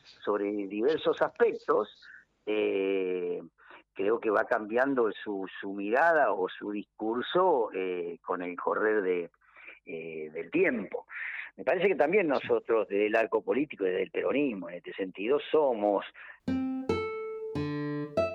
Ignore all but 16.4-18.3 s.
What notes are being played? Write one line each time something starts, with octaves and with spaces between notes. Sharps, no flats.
C4
A4
D3
E5